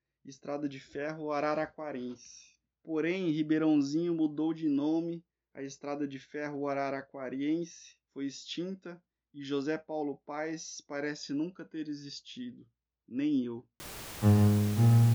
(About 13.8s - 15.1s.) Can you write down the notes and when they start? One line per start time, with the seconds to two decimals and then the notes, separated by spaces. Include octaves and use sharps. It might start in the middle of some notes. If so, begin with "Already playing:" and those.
14.22 G#2
14.77 A#2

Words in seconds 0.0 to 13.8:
Estrada de Ferro Araraquarense. Porém, Ribeirãozinho mudou de nome a estrada de ferro araraquariense foi extinta e José Paulo Paes parece nunca ter existido, nem eu.